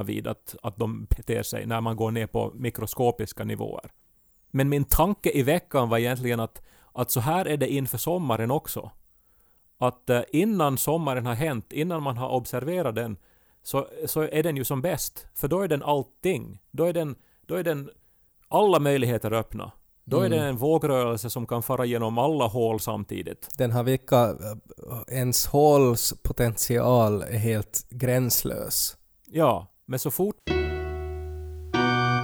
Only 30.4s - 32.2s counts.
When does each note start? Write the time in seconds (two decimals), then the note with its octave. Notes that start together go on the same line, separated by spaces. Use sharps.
30.47 D#2 F#4 E5
31.74 B2 B3 F#4 F#5 A#5 D6 G6